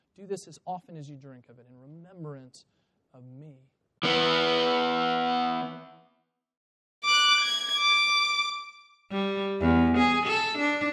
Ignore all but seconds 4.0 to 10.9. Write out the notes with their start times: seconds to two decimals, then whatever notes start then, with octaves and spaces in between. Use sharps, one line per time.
4.03 E3 B3
7.05 D6 F#6
7.41 G#6
7.78 D6
9.12 G3
9.60 E2
9.98 G#4
10.26 A4
10.58 D4